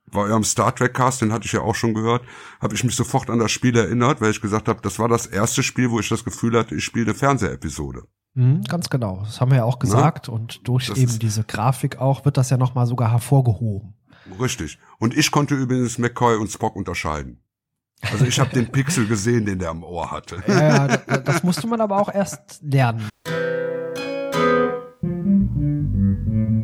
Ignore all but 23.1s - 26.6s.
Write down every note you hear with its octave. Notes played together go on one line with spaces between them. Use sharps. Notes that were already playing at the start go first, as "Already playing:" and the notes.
C3 E3
C#4 G#5
E2 C3 G#3 B3 C4 B5
F3
G3
A#1
D3
G1
G2
F#1
A2
A2